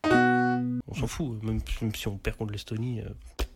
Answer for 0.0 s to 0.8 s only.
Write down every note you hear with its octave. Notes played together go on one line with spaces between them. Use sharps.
D#4
B2 B3 F#4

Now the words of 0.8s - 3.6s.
On s'en fout. Même, même, si on perd contre l'Estonie, euh,